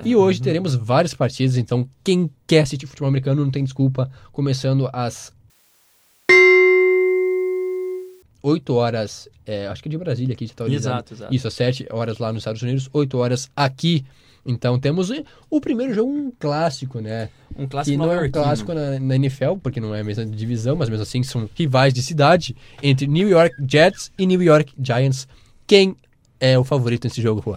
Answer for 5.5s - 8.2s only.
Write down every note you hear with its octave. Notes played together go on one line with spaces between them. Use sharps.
F#4 A#6 C7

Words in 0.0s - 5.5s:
E hoje teremos várias partidas, então quem quer assistir futebol americano não tem desculpa, começando às